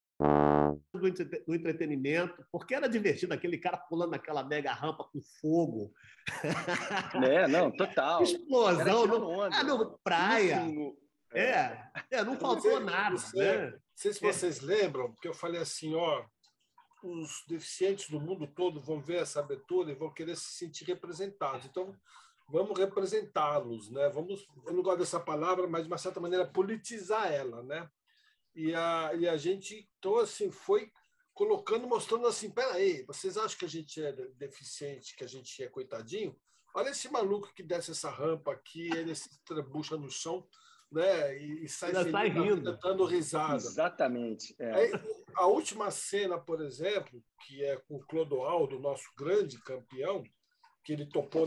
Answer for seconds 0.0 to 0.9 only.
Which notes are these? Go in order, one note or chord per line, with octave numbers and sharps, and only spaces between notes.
D2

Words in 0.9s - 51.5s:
do, do entretenimento, porque era divertido aquele cara pulando naquela mega rampa com fogo. É, não, total. Explosão, no, ah, no, praia. No, é, é, não faltou nada. Né? Não sei se vocês lembram, porque eu falei assim, ó, os deficientes do mundo todo vão ver essa abertura e vão querer se sentir representados. Então, vamos representá-los, né? Vamos, eu não gosto dessa palavra, mas de uma certa maneira politizar ela, né? E a, e a gente então assim foi colocando, mostrando assim, peraí, vocês acham que a gente é deficiente, que a gente é coitadinho? Olha esse maluco que desce essa rampa aqui, ele se trabucha no chão né? E, e sai, sai rindo. dando risada. Exatamente. É. Aí, a última cena, por exemplo, que é com o Clodoaldo, nosso grande campeão, que ele topou